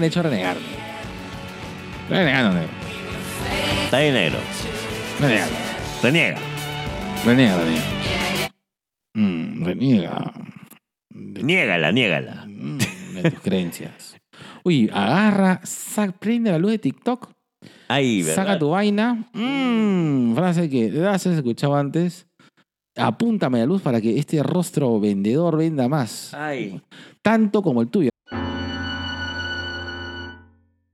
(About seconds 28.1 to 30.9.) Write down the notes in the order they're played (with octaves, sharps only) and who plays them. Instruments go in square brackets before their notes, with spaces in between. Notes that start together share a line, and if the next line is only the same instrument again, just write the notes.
[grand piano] F#1 F2 C#4 [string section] F#6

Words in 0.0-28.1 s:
hecho renegar. Renegando, negro. Está bien negro. Renegando. Reniega. Reniega, reniega. Mm, reniega. Niégala, niégala. Mm, de tus creencias. Uy, agarra, sa- prende la luz de TikTok, Ahí, ¿verdad? saca tu vaina. Mmm, frase que de has escuchado antes. Apúntame la luz para que este rostro vendedor venda más. Ay. Tanto como el tuyo,